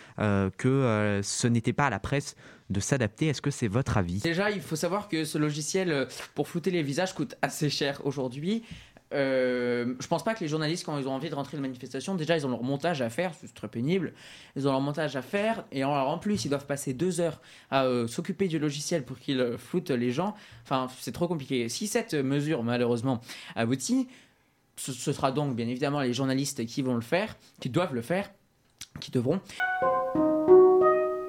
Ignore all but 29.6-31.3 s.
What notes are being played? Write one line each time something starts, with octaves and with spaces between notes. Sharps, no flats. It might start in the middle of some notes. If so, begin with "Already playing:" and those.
Already playing: F#5
C5
D#4
F#4
D#5